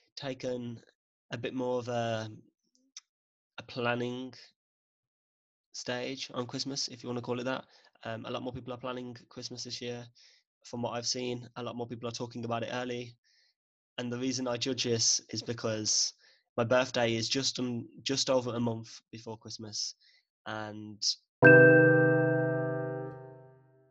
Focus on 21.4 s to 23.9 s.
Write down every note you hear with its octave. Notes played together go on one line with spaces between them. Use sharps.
C3 D#3 B4 G6 E7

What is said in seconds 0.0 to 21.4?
taken a bit more of a a planning stage on Christmas, if you want to call it that. Um, a lot more people are planning Christmas this year. From what I've seen, a lot more people are talking about it early. And the reason I judge this is because my birthday is just um, just over a month before Christmas, and